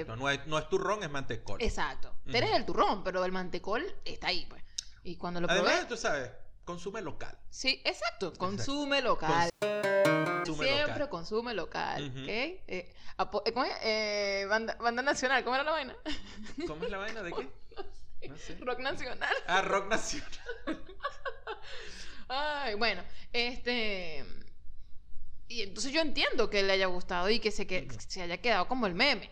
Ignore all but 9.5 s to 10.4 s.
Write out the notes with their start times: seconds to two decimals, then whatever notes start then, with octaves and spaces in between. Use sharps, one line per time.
9.62 G#3
9.83 G3
10.05 D#3
10.26 F3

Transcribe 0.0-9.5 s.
No es, no es turrón, es mantecol. Exacto. Ujú. Tienes el turrón, pero el mantecol está ahí, pues. Y cuando lo probé... Además, tú sabes, consume local. Sí, exacto. Consume local.